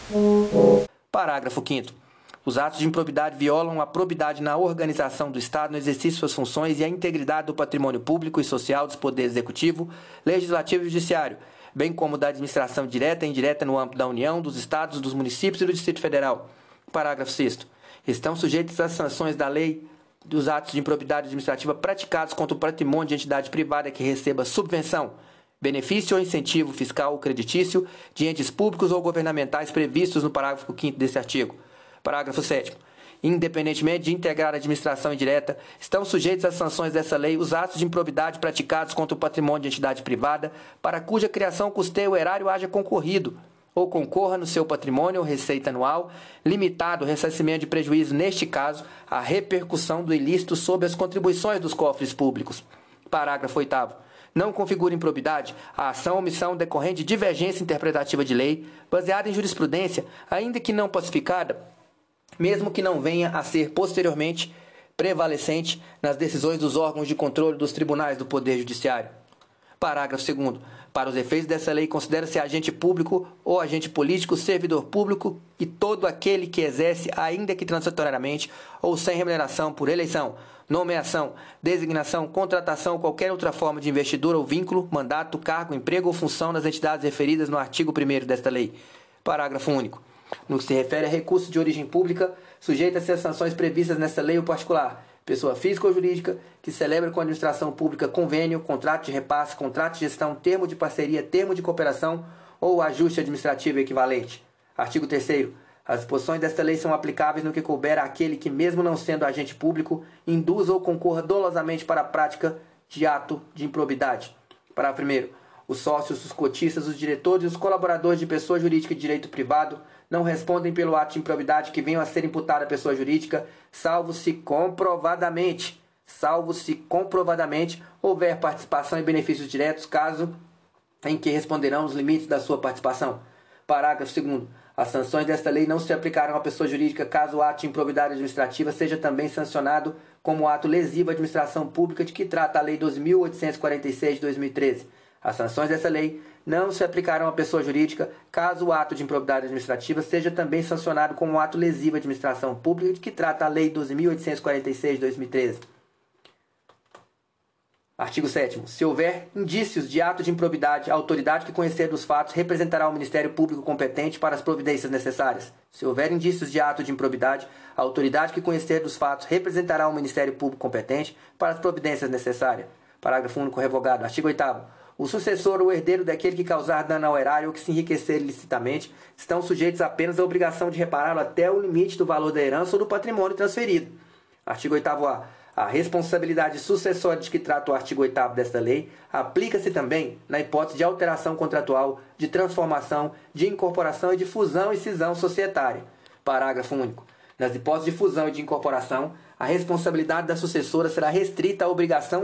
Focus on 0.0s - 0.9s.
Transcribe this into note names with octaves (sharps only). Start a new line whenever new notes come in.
G#3
D3 F3 G3 G#3 B4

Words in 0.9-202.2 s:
Parágrafo 5 os atos de improbidade violam a probidade na organização do Estado, no exercício de suas funções e a integridade do patrimônio público e social dos poderes executivo, legislativo e judiciário, bem como da administração direta e indireta no âmbito da União, dos Estados, dos municípios e do Distrito Federal. Parágrafo 6 Estão sujeitos às sanções da lei dos atos de improbidade administrativa praticados contra o patrimônio de entidade privada que receba subvenção, benefício ou incentivo fiscal ou creditício de entes públicos ou governamentais previstos no parágrafo 5 deste artigo Parágrafo 7 independentemente de integrar a administração indireta, estão sujeitos às sanções dessa lei os atos de improbidade praticados contra o patrimônio de entidade privada, para cuja criação custeio o erário haja concorrido, ou concorra no seu patrimônio ou receita anual, limitado o ressarcimento de prejuízo, neste caso, a repercussão do ilícito sobre as contribuições dos cofres públicos. Parágrafo 8 não configura improbidade a ação ou omissão decorrente de divergência interpretativa de lei, baseada em jurisprudência, ainda que não pacificada, mesmo que não venha a ser posteriormente prevalecente nas decisões dos órgãos de controle dos tribunais do Poder Judiciário. Parágrafo 2. Para os efeitos dessa lei, considera-se agente público ou agente político, servidor público e todo aquele que exerce, ainda que transitoriamente ou sem remuneração por eleição, nomeação, designação, contratação ou qualquer outra forma de investidura ou vínculo, mandato, cargo, emprego ou função nas entidades referidas no artigo 1 desta lei. Parágrafo único. No que se refere a recursos de origem pública, sujeita-se às sanções previstas nesta lei ou particular. Pessoa física ou jurídica que celebra com a administração pública convênio, contrato de repasse, contrato de gestão, termo de parceria, termo de cooperação ou ajuste administrativo equivalente. Artigo 3 as disposições desta lei são aplicáveis no que couber àquele que, mesmo não sendo agente público, induza ou concorra dolosamente para a prática de ato de improbidade. Parágrafo 1. Os sócios, os cotistas, os diretores e os colaboradores de pessoa jurídica de direito privado não respondem pelo ato de improbidade que venham a ser imputado à pessoa jurídica, salvo se comprovadamente, salvo se comprovadamente houver participação e benefícios diretos, caso em que responderão os limites da sua participação. Parágrafo 2 as sanções desta lei não se aplicarão à pessoa jurídica caso o ato de improbidade administrativa seja também sancionado como ato lesivo à administração pública de que trata a Lei 12.846 de 2013. As sanções dessa lei não se aplicarão à pessoa jurídica caso o ato de improbidade administrativa seja também sancionado como um ato lesivo à administração pública de que trata a Lei 12.846 de 2013. Artigo 7 Se houver indícios de ato de improbidade, a autoridade que conhecer dos fatos representará o Ministério Público competente para as providências necessárias. Se houver indícios de ato de improbidade, a autoridade que conhecer dos fatos representará o Ministério Público competente para as providências necessárias. Parágrafo único revogado. Artigo 8 o sucessor ou herdeiro daquele que causar dano ao erário ou que se enriquecer ilicitamente estão sujeitos apenas à obrigação de repará-lo até o limite do valor da herança ou do patrimônio transferido. Artigo 8a. A responsabilidade sucessória de que trata o artigo 8 desta lei aplica-se também na hipótese de alteração contratual, de transformação, de incorporação e de fusão e cisão societária. Parágrafo único. Nas hipóteses de fusão e de incorporação, a responsabilidade da sucessora será restrita à obrigação